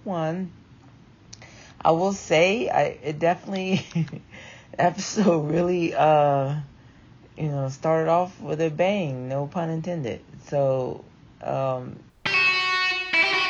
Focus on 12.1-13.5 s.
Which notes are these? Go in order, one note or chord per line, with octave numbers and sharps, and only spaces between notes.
G4
F#4
E4
G4
F#4